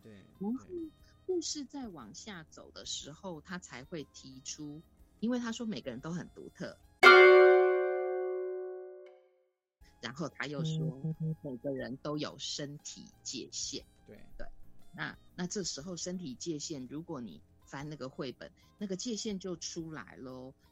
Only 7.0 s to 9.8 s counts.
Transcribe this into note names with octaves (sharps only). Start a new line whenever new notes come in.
F#4 C5 D5 F6